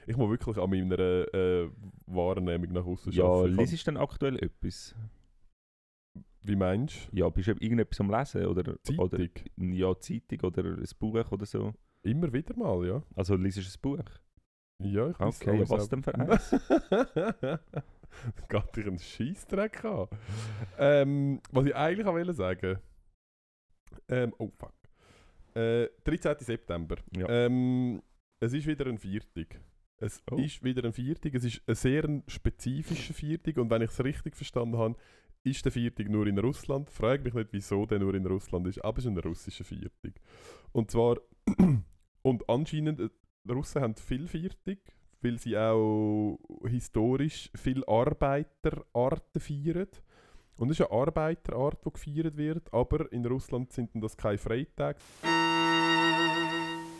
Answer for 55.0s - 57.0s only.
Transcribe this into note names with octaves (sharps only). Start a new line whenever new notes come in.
E3 A#5